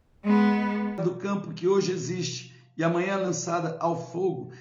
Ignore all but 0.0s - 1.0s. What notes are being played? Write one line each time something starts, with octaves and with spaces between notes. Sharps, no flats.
G#3 B3